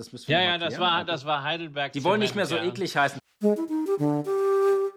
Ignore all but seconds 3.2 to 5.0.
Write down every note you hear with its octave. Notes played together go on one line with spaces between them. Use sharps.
G#3
E4
D#4
G4
D3
G4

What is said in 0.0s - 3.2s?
Das müssen wir Ja, ja, das war, das war Heidelberg Die Zement, wollen nicht mehr so ja. eklig heißen.